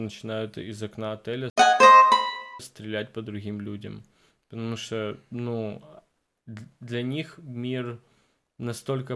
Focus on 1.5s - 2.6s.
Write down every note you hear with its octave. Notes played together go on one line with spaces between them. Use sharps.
D#5 F#5 G#5
C5 D#5
B5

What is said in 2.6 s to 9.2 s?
стрелять по другим людям. Потому что, ну, для них мир настолько